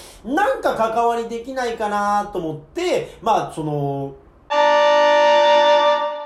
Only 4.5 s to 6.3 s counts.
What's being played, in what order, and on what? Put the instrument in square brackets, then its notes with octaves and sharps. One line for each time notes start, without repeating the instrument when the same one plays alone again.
[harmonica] D5 A5 A#5